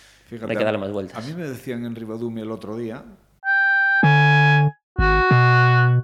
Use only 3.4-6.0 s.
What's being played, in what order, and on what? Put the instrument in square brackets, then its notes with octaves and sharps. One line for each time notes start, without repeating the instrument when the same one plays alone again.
[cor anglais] G5
[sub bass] D3 [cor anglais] G#5
[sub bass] G#1 [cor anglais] F#4
[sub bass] B2